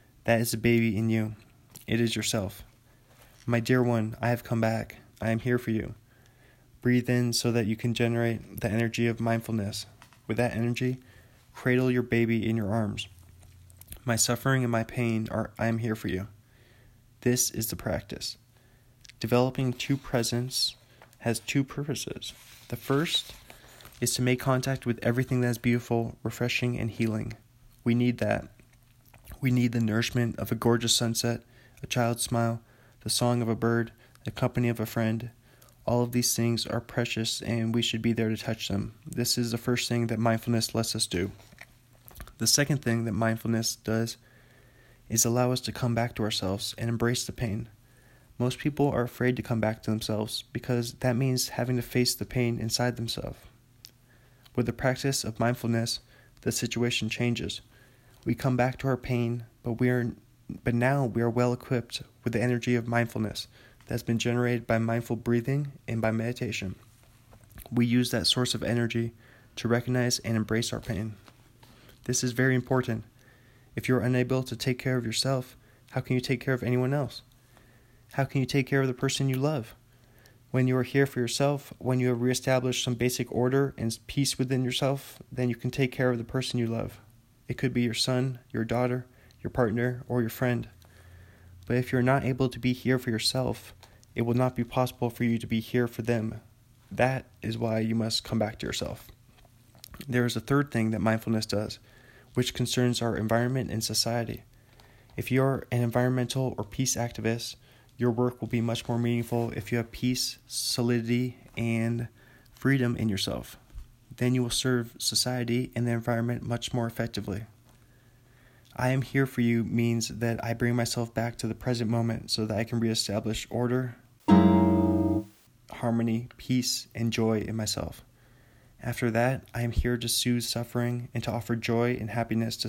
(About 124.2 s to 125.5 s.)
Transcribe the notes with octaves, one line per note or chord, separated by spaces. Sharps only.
F#2 G#3 D#4 E4 F5 A#5